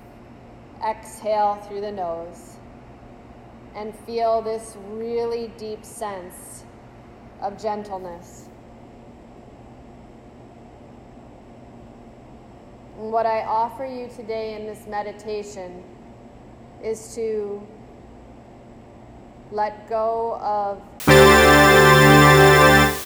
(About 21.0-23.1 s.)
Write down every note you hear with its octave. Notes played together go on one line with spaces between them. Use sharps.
D2 D3 G4 C5 A6